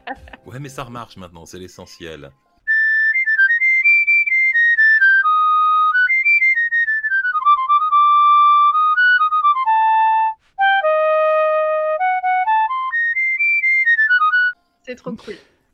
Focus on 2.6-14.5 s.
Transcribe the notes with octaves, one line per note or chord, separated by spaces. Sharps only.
A6
C7
A6
G6
A#6
C7
D7
D7
D7
C7
A#6
A6
G6
D#6
F#6
C7
D7
C7
A#6
A#6
A6
A6
G6
F#6
D#6
C6
D6
C6
D6
D#6
D6
D#6
F#6
D#6
D#6
D6
C6
A5
G5
D#5
F#5
F#5
A5
C6
A#6
C7
D7
C7
A#6
A6
F#6
D#6
F#6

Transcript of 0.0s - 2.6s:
Ouais, mais ça remarche maintenant, c'est l'essentiel.